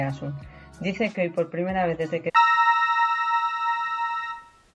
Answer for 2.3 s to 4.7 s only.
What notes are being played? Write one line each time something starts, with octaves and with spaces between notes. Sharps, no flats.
A#5 E6 A#6